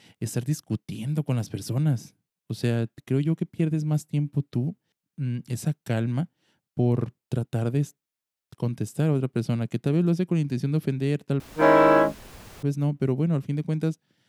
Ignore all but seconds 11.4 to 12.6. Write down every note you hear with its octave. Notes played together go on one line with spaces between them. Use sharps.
D#3 G#3 C#4 E4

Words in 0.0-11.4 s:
estar discutiendo con las personas. O sea, creo yo que pierdes más tiempo tú, mm, esa calma, por tratar de contestar a otra persona, que tal vez lo hace con la intención de ofender, tal